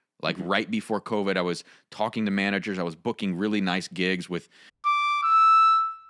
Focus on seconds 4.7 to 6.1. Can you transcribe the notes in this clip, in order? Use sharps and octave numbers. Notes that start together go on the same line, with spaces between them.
D6
E6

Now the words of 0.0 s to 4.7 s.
Like mm-hmm. right before COVID, I was talking to managers. I was booking really nice gigs with